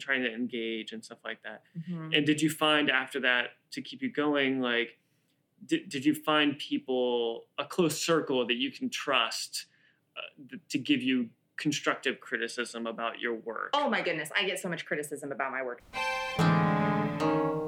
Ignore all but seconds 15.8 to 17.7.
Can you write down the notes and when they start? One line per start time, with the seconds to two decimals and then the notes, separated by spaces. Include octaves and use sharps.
15.94 C5 G5 A5
16.39 A2 D3 E3 G3 G#3 C4 D4
17.20 D#3 C#4